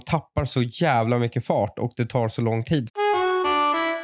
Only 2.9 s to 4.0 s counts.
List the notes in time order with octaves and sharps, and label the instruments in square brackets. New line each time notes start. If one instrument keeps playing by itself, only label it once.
[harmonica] G#4
F#4
D4
E4